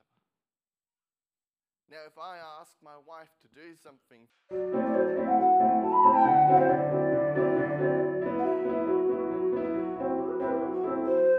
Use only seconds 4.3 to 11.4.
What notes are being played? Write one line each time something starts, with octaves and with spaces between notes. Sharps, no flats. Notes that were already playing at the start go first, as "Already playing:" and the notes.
F#3 D5
A3 C4 E4
D5
F#3 C5
D5
A3 C4 E4 E5
F#5
F#3 F#5
A3 C4 E4
F#3 A5
B5
A3 C4 E4 A5
G5
D3 F#5
F#3 C4 E4
C5
D3 D5
F#3 C4 E4
D3
F#3 C4 E4
D3
F#3 C4 E4
F#3
B3 E4
F#5
F#3 E5
B3 E4
F#3 F#4
B3 E4
F#3
B3 E4
F#3 F#4
C4 E4
F#3 G4
B4
C4 E4 B4
G4
F#3 F#4
F#4
C4 E4 A4
F#3 C5